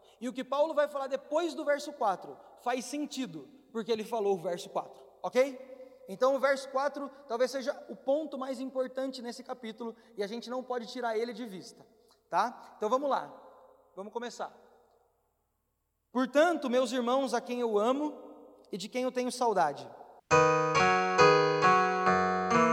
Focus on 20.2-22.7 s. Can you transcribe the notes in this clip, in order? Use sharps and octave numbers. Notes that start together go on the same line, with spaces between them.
D#3 B4 D#5
F#3 C#4 A#4 C#5
D#3 G#4 B4
F#3 C#4
F#2
E3 A#3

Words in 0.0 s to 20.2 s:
E o que Paulo vai falar depois do verso 4 faz sentido, porque ele falou o verso 4, ok? Então, o verso 4 talvez seja o ponto mais importante nesse capítulo e a gente não pode tirar ele de vista, tá? Então, vamos lá, vamos começar. Portanto, meus irmãos, a quem eu amo e de quem eu tenho saudade,